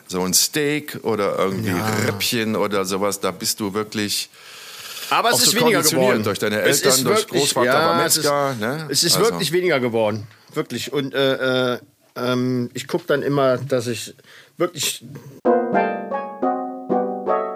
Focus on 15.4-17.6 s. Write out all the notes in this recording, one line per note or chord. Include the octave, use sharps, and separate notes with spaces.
A#3 B3 D#4 F4 B4 C5
G3 A3 D#4 F5 G5 A5
C#5 G#5
C4 F#4 D#5
G3 B3 D#4 F#4 G4
F#4 A4 C#5 D#5 E5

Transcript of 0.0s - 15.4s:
So ein Steak oder irgendwie Rippchen oder sowas, da bist du wirklich Aber es auch ist so weniger geworden. durch deine Es Eltern, ist durch wirklich- Großvater ja, war es ist- Metzger. ne? Es ist Also- wirklich weniger geworden. Wirklich. Und äh, äh, ähm, ich gucke dann immer, dass ich wirklich